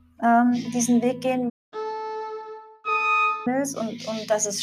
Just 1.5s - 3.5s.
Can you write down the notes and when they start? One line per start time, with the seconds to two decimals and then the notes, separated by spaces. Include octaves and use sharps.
1.73 A4
2.86 A4 D#6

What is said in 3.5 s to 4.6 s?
willst und, und dass es